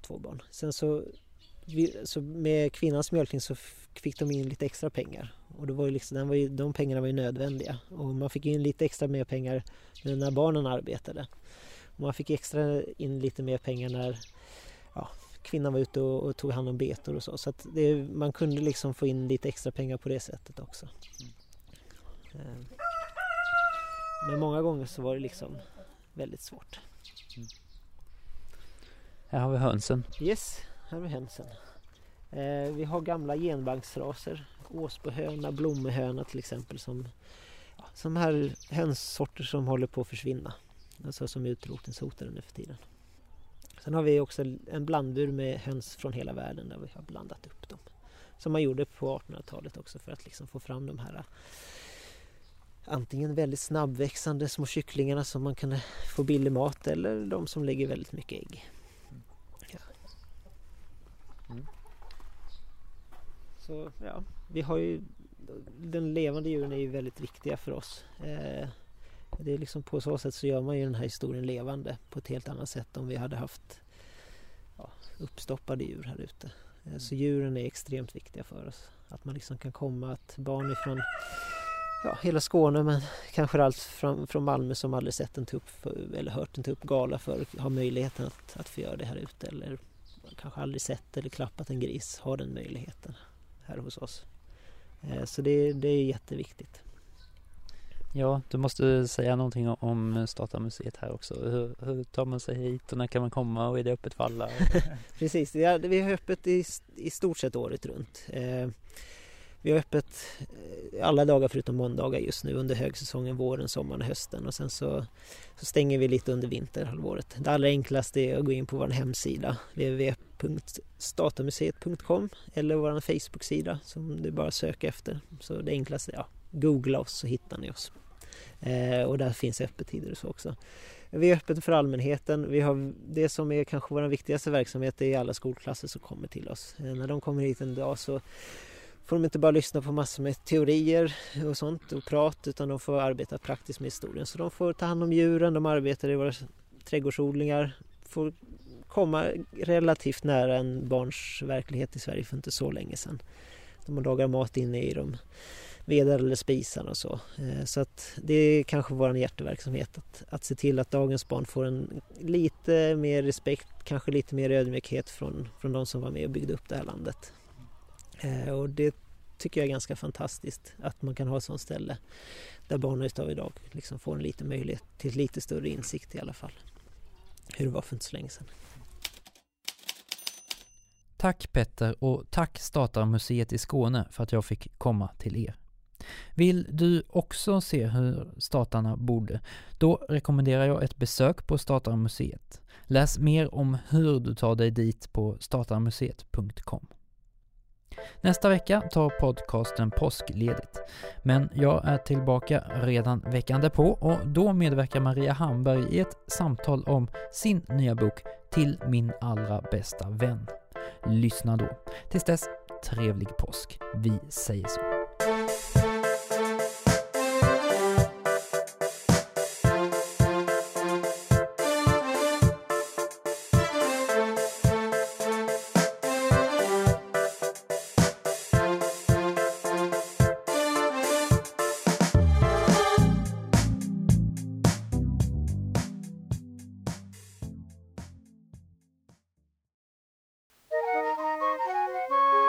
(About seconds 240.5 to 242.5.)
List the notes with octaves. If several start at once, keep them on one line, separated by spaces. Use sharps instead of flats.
A#4 D#5
G#5
F#5
D#4
A#5
D#4 C6
A#5
C5 C#6
A#5
F#4 F#5
G#5
C5
F#5
C#4 C#6
G#4